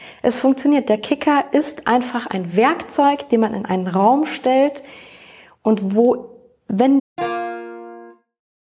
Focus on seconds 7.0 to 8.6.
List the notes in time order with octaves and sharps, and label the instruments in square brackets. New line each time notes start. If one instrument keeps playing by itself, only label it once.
[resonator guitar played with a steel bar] A#3 F4